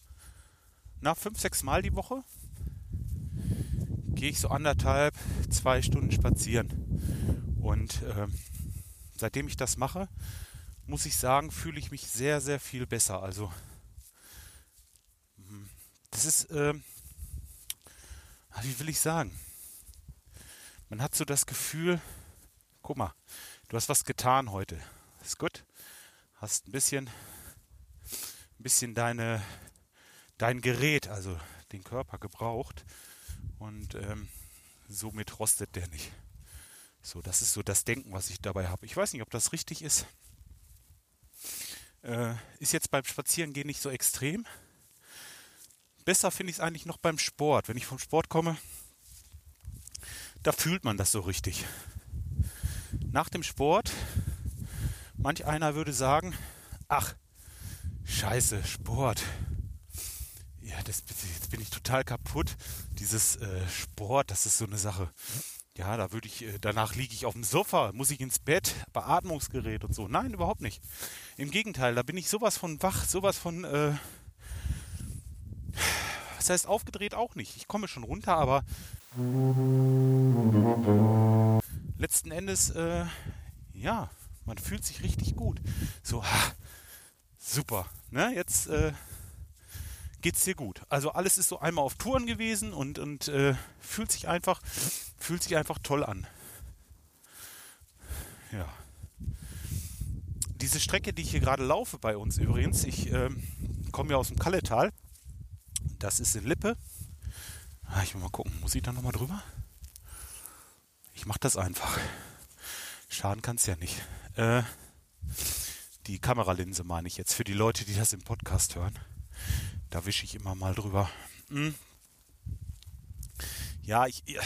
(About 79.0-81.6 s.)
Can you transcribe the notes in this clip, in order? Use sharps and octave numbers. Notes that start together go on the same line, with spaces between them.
B2
C3
C3
A#2
A2
G#2
A#2
G#2
A2